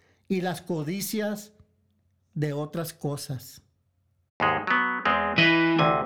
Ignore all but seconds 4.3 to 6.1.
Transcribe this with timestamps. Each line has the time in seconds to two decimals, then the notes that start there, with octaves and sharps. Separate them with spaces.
4.40 D#2 G#2 G#3
4.67 F#3 B3
5.05 E2 G#3 C4
5.38 E3 B4 D#5 G#5
5.79 D2 C3 G#5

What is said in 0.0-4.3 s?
y las codicias de otras cosas.